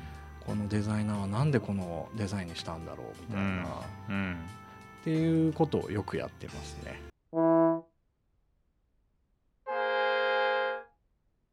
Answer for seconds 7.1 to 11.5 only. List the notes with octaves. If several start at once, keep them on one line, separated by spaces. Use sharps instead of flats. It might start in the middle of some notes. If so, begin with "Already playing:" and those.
E3
A#3 G#4 C5 G#5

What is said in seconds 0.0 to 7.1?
このデザイナーはなんでこのデザインにしたんだろうみたいな、っうんうんていうことをよくやってますね。